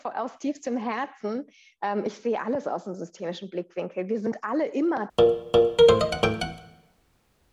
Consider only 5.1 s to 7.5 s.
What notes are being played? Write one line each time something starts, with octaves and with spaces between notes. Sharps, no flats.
A#2
A#2
A#4
A2 C5
D#5
F#5
A2 G5
F#5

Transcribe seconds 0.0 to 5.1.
aus tiefstem Herzen. Ähm, ich sehe alles aus dem systemischen Blickwinkel. Wir sind alle immer